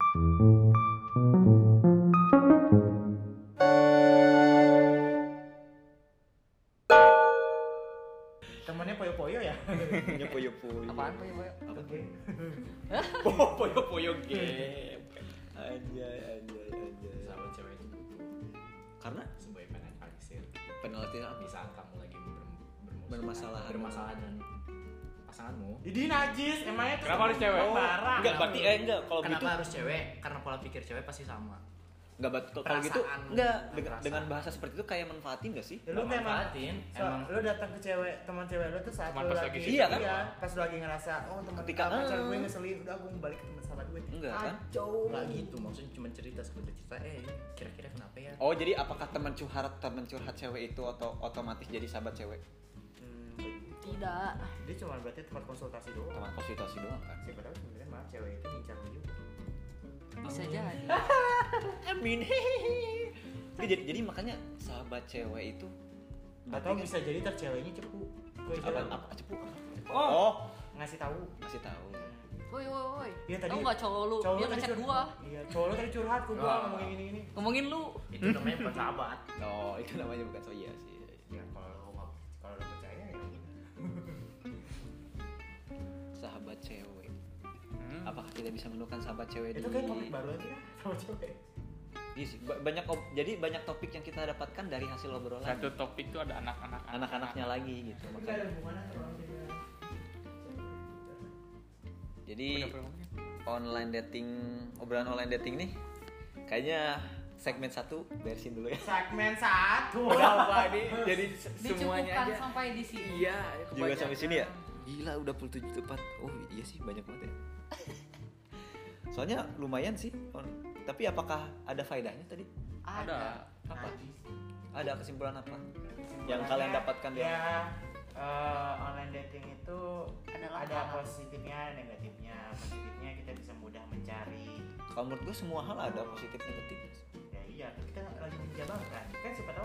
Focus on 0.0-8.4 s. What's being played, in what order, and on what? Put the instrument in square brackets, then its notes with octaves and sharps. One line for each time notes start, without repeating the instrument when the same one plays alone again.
[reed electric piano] D6
E2
A2
D6
B2
F#3
A2
F3
D#6
C#4
D#4
G#2
[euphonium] D3 [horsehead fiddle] D4 [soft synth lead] C#5 [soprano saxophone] F#5
[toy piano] A#4 C5 D#5 A5 D6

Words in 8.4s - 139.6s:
Temennya poyo-poyo ya. punya poyo poyo Apaan Boy? apa Oke. oh, poyo poyo game anjay anjay anjay sahabat cewek itu butuh karena sebagai penetralisir penalti apa di saat kamu lagi Bermasalah. bermasalah dengan pasanganmu Jadi najis, emangnya tuh Kenapa harus cewek? Oh, parah. enggak berarti eh enggak kalau kenapa gitu harus cewek karena pola pikir cewek pasti sama enggak bat- kalau gitu enggak dengan, dengan bahasa seperti itu kayak manfaatin gak sih? Lu Nggak memang manfaatin, so, emang. lu datang ke cewek teman cewek lu tuh saat Teman lu pas lagi. lagi Iya kan? pas lu lagi ngerasa oh teman Ketika, ah, pacar ah. gue ngeselin udah gue mau balik ke teman sahabat gue. Enggak, kan? Nggak gitu maksudnya cuma cerita sekedar cerita eh kira-kira kenapa ya? Oh jadi apakah teman curhat teman curhat cewek itu atau otomatis jadi sahabat cewek? Hmm, Tidak. dia cuma berarti tempat konsultasi doang. Teman konsultasi doang kan? Siapa tahu sebenarnya malah cewek itu ngincar juga Bisa jadi. amin jadi, jadi makanya sahabat cewek itu atau bisa jadi ter ceweknya cepu gue apa apa cepu apa? Oh. oh ngasih tahu kasih tahu Woi woi woi. Iya tadi Tahu nggak cowok lu? cowok Dia ngechat curhat. gua. Iya, cowok lu tadi curhat ke gua Ah. ngomongin gini gini. Ngomongin lu. itu namanya bukan sahabat oh itu namanya bukan so iya sih Ya kalau lu nggak kalau lu percaya ya. sahabat cewek Hmm. apakah kita bisa menemukan sahabat cewek Itu di kayak topik baru aja ya, sama cewek. Iya sih, ba- banyak jadi banyak topik yang kita dapatkan dari hasil obrolan Satu topik tuh ada anak-anak. anak-anaknya lagi gitu makanya jadi online dating obrolan online dating nih kayaknya segmen satu beresin dulu ya segmen satu. Udah apa nih? Jadi se- semuanya Dicukupkan aja. sampai di sini. Iya, juga sampai sini ya gila udah puluh tujuh tepat oh iya sih banyak banget ya soalnya lumayan sih on- tapi apakah ada faedahnya tadi? Ada. apa? Najis. ada kesimpulan apa? Yang kalian dapatkan dari ya eh, online dating itu Adalah ada hal-hal. positifnya ada negatifnya. Positifnya kita bisa mudah mencari. Kalau menurut gue semua hal ada positif negatif iya tapi kita lagi menjabarkan kan. Siapa tahu